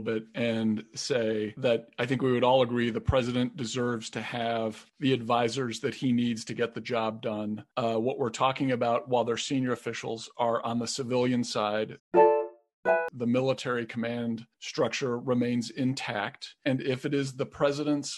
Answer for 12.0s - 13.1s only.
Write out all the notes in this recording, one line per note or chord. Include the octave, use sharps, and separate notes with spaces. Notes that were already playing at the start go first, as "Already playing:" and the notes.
F4 A4 D5 A5
B4 E5 G#5